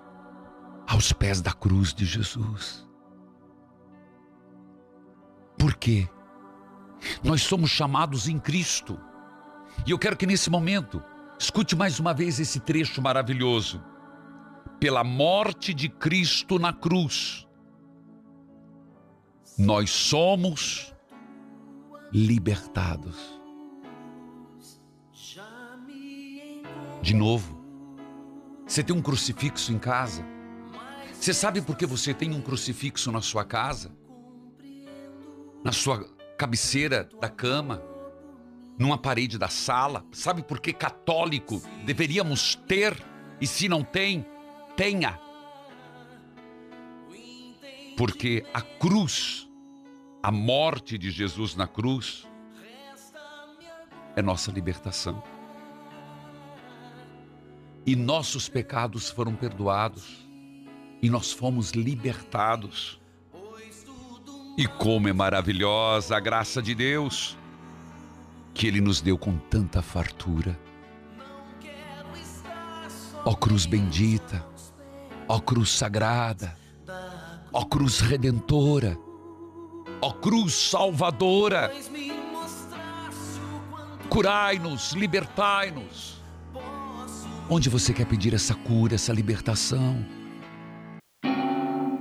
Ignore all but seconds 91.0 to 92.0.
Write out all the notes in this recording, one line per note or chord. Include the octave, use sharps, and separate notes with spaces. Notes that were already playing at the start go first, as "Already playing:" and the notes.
D2 C4 C#4 F#4 G5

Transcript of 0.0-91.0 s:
Aos pés da cruz de Jesus. Por quê? Nós somos chamados em Cristo. E eu quero que nesse momento, escute mais uma vez esse trecho maravilhoso. Pela morte de Cristo na cruz, nós somos libertados. De novo, você tem um crucifixo em casa? Você sabe por que você tem um crucifixo na sua casa? Na sua cabeceira da cama? Numa parede da sala? Sabe por que católico deveríamos ter? E se não tem, tenha. Porque a cruz, a morte de Jesus na cruz, é nossa libertação. E nossos pecados foram perdoados. E nós fomos libertados. E como é maravilhosa a graça de Deus, que Ele nos deu com tanta fartura. Ó cruz bendita, ó cruz sagrada, ó cruz redentora, ó cruz salvadora. Curai-nos, libertai-nos. Onde você quer pedir essa cura, essa libertação?